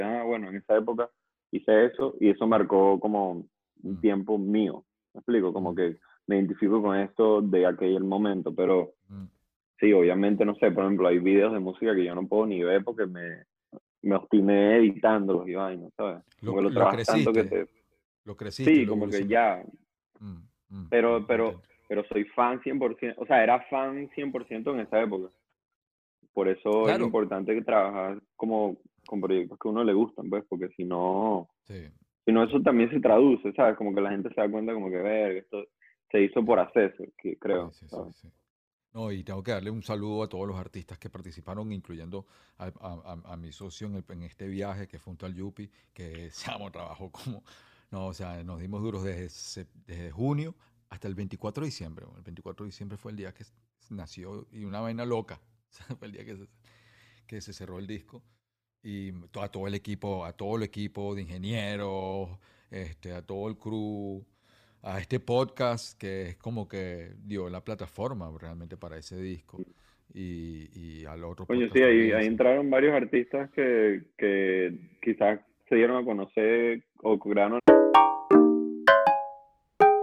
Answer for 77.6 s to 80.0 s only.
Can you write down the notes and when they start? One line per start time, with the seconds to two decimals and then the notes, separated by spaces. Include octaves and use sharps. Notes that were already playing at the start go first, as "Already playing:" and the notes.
77.67 D4 E4 G#4 B4 C#5 D#5
77.94 G5 A#5 C#6 D6
78.31 A#3 D#4 G4
78.87 C#5 E5 C6 F#6 G6 A6
79.07 G#5
79.80 G#4 G5